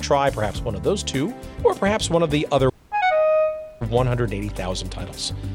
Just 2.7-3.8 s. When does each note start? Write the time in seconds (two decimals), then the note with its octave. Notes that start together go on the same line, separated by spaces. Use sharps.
2.93 G#5
3.02 F#5
3.11 D#5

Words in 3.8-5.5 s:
180,000 titles